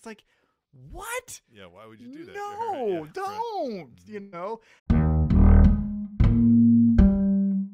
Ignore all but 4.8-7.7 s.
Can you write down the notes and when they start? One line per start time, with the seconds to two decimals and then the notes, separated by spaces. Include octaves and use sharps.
4.90 D#2
5.30 D#1
5.64 G#3
6.20 A2 A#3
6.98 G3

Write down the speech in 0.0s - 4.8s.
It's like, what? Yeah, why would you do that? No, Yeah, don't. Mm-hmm. You know?